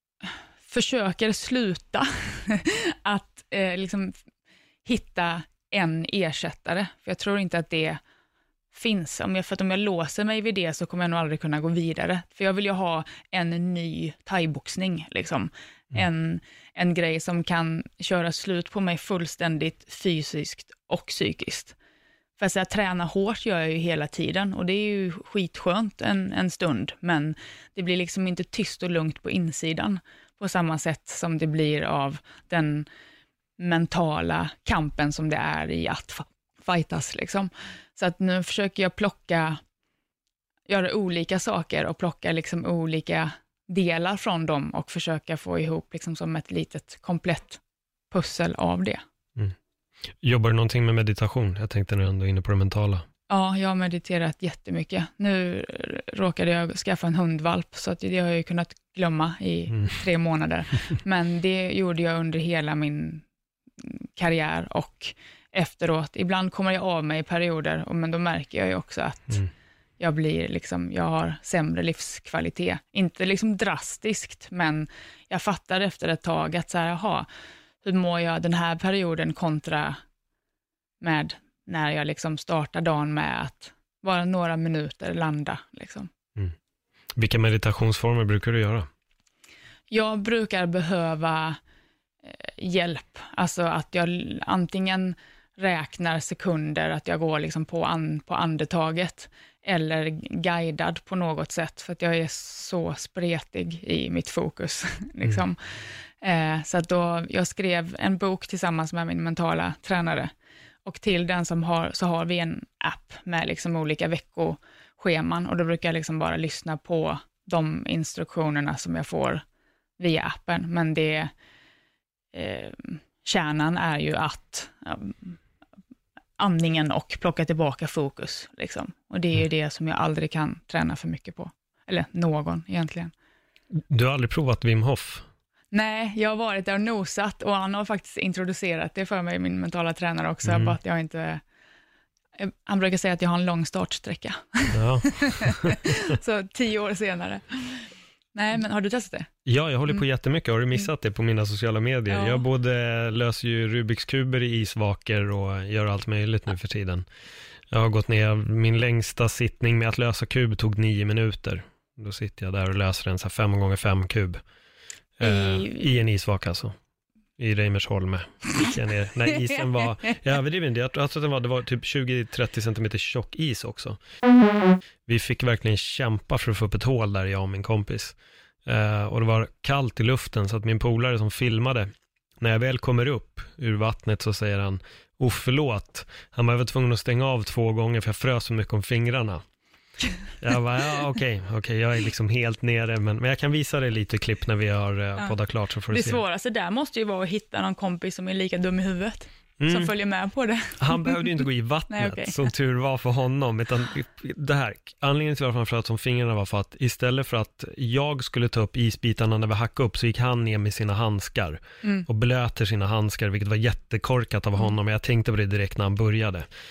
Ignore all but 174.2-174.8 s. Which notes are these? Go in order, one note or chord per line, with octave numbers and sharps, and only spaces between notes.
B3
G#3
F#3